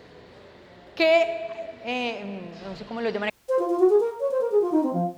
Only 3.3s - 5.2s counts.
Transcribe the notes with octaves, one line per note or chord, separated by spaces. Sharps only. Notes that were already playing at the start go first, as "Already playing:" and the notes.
C5
F4
F4
F#4
G#4
A#4
C#5
C5
A#4
G#4
F4
D#4
C4
F3